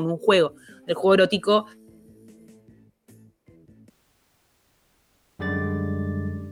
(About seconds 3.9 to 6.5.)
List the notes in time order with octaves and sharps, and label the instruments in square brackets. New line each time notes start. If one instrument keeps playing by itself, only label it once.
[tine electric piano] F#2 D3 G3 G#3 D5 A6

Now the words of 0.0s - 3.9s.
en un juego. El juego erótico